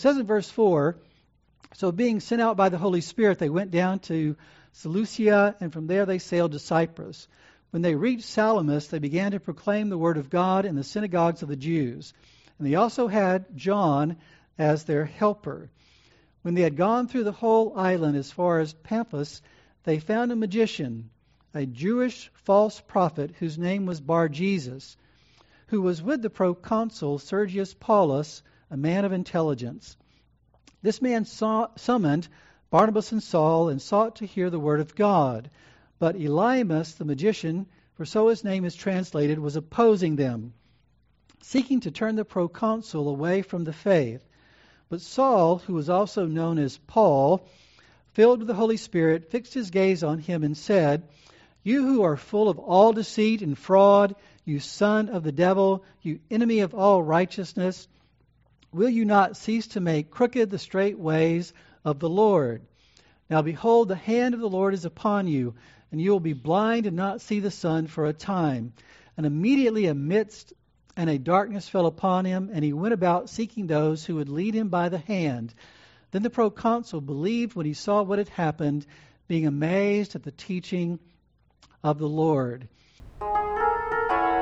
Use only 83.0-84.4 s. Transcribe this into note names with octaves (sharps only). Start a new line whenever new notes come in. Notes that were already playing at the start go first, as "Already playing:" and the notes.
G#3
G#4
A4 A#4
A4 A#4
E4 C#5 F#5 G#5